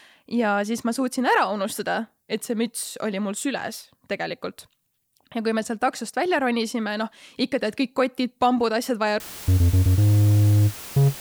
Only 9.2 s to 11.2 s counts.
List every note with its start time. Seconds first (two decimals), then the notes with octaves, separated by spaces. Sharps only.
9.48 F#2
9.60 F2
9.73 F#2
9.86 F#2
9.98 G#2
10.96 C#3